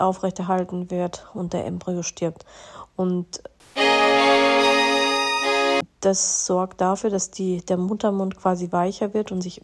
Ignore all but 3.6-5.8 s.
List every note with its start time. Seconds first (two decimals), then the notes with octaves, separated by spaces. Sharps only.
3.76 A#3 C#4 G#4 D#5
4.17 C#5 F5
4.59 A#5 D#6
5.42 C#4 F4 G#4